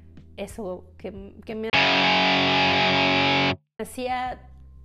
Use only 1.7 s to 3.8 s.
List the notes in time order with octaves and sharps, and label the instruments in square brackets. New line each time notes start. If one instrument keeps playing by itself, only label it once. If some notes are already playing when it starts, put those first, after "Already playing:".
[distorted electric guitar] F#2 C#3